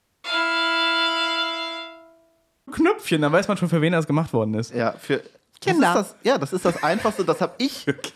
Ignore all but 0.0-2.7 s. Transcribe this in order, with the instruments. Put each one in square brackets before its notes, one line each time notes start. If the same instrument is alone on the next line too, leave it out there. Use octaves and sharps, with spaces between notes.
[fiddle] E4 F5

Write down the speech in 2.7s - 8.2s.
Knöpfchen. Dann weiß man schon, für wen das gemacht worden ist. Ja, für Kinder. Das ist das, ja, das ist das Einfachste. Das habe ich.